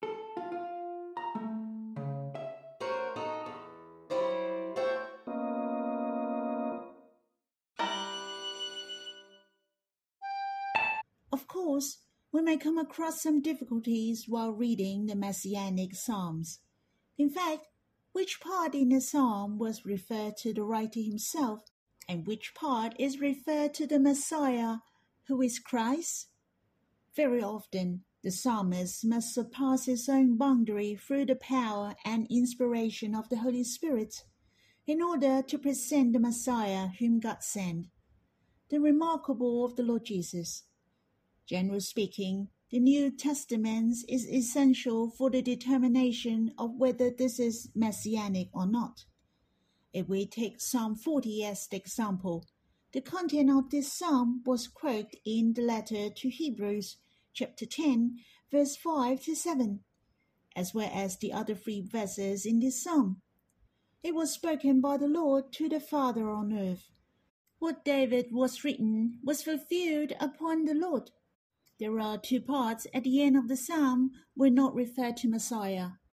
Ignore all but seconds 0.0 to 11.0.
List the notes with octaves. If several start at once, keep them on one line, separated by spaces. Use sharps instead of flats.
A4
F4
F4
A#5
A3
C#3
E5
A3 C#4 F#4 A#4 C5
D#4 F#4 A4
E2
F#3 G3 E4 C5 D5
A3 F#4 C5 C#5 E5 G5
A#3 B3 C#4 F4 D#5
G3 E4 A#5 F#6
G5
A5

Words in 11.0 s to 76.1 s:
Of course, we may come across some difficulties while reading the messianic psalms. In fact, which part in the psalm was referred to the writer himself, and which part is referred to the Messiah, who is Christ? Very often, the psalmist must surpass his own boundary through the power and inspiration of the Holy Spirit in order to present the Messiah whom God sent. The remarkable of the Lord Jesus. Generally speaking, the New Testament is essential for the determination of whether this is messianic or not. If we take Psalm 40 as the example, the content of this psalm was quoted in the letter to Hebrews chapter 10, verse 5 to 7, as well as the other three verses in this psalm. It was spoken by the Lord to the Father on earth. What David was written was fulfilled upon the Lord. There are two parts at the end of the psalm will not refer to Messiah.